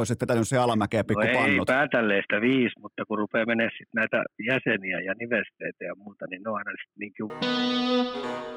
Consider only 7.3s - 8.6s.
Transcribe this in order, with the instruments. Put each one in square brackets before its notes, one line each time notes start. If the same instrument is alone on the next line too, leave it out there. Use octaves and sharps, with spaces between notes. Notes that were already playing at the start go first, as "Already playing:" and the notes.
Already playing: [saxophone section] B2 D#3
[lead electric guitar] B3
[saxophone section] C#3
B2 D#3